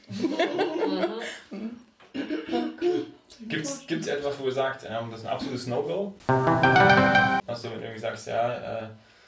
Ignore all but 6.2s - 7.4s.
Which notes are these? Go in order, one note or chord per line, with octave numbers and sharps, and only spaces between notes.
C3
E3
C3 G5
G3 F#5
G5
C4
G5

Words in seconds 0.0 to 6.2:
Gibt's, gibt's etwas, wo ihr sagt, ähm, das ist ein absolutes No-Go?